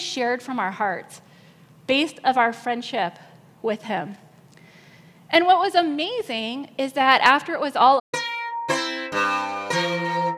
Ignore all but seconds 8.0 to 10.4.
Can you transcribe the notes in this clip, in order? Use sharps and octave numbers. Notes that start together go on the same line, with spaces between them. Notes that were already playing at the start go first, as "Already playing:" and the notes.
A#4
C4 E4 C5
G2
E3 A#4